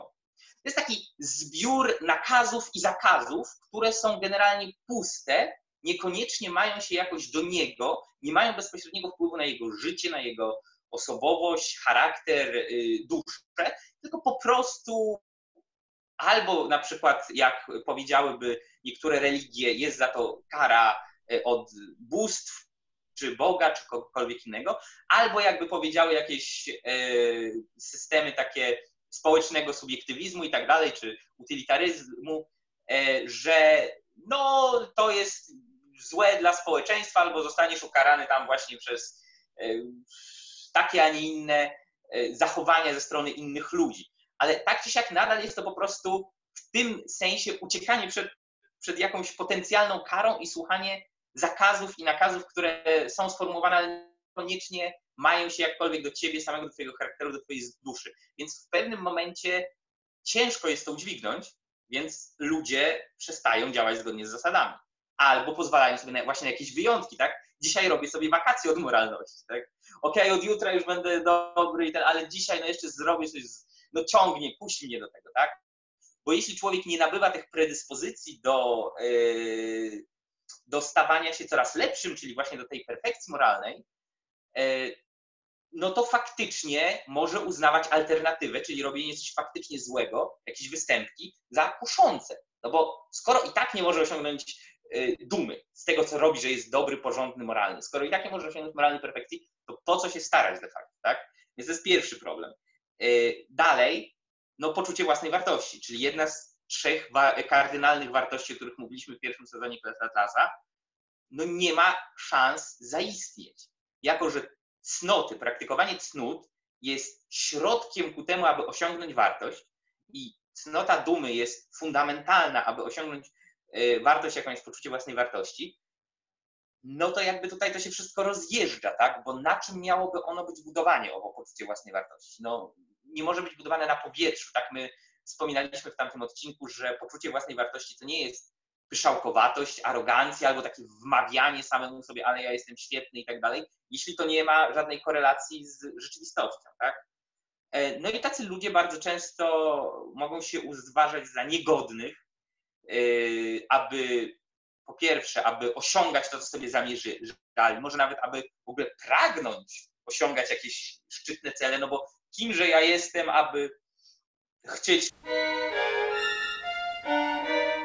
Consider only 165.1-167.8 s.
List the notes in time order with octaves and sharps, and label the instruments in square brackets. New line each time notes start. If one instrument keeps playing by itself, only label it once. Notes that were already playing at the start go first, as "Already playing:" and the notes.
[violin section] D#4 B4 B6 C#7
G#4 A#4 C5 D5 F#5
E6 F6 A6 A#6
F5
D4 F#5 A#5
D#4 B4 D5 B6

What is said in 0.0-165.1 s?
To jest taki zbiór nakazów i zakazów, które są generalnie puste, niekoniecznie mają się jakoś do niego, nie mają bezpośredniego wpływu na jego życie, na jego osobowość, charakter, y, duszę, tylko po prostu albo na przykład, jak powiedziałyby niektóre religie, jest za to kara y, od bóstw, czy Boga, czy kogokolwiek innego, albo jakby powiedziały jakieś e, systemy takie społecznego subiektywizmu i tak dalej, czy utylitaryzmu, że no to jest złe dla społeczeństwa, albo zostaniesz ukarany tam właśnie przez e, takie, a nie inne zachowania ze strony innych ludzi. Ale tak czy siak nadal jest to po prostu w tym sensie uciekanie przed, przed jakąś potencjalną karą i słuchanie zakazów i nakazów, które są sformułowane, ale koniecznie mają się jakkolwiek do ciebie samego, do twojego charakteru, do twojej duszy. Więc w pewnym momencie ciężko jest to udźwignąć, więc ludzie przestają działać zgodnie z zasadami. Albo pozwalają sobie na, właśnie na jakieś wyjątki, tak? Dzisiaj robię sobie wakacje od moralności, tak? Okej, okay, od jutra już będę dobry i ten, ale dzisiaj no jeszcze zrobię coś, no ciągnie, kusi mnie do tego, tak? Bo jeśli człowiek nie nabywa tych predyspozycji do, yy, do stawania się coraz lepszym, czyli właśnie do tej perfekcji moralnej, e, no to faktycznie może uznawać alternatywę, czyli robienie coś faktycznie złego, jakieś występki, za kuszące. No bo skoro i tak nie może osiągnąć dumy z tego, co robi, że jest dobry, porządny, moralny, skoro i tak nie może osiągnąć moralnej perfekcji, to po co się starać de facto, tak? Więc to jest pierwszy problem. E, dalej, no poczucie własnej wartości, czyli jedna z trzech kardynalnych wartości, o których mówiliśmy w pierwszym sezonie Atlasa, no nie ma szans zaistnieć. Jako, że cnoty, praktykowanie cnót jest środkiem ku temu, aby osiągnąć wartość i cnota dumy jest fundamentalna, aby osiągnąć wartość, jaką jest poczucie własnej wartości, no to jakby tutaj to się wszystko rozjeżdża, tak? Bo na czym miałoby ono być budowane, owo poczucie własnej wartości? No, nie może być budowane na powietrzu, tak? My wspominaliśmy w tamtym odcinku, że poczucie własnej wartości to nie jest pyszałkowatość, arogancja albo takie wmawianie samemu sobie, ale ja jestem świetny i tak dalej, jeśli to nie ma żadnej korelacji z rzeczywistością, tak? E, no i tacy ludzie bardzo często mogą się uważać za niegodnych, aby po pierwsze, aby osiągać to, co sobie zamierzyli, może nawet aby w ogóle pragnąć osiągać jakieś szczytne cele, no bo kimże ja jestem, aby chcieć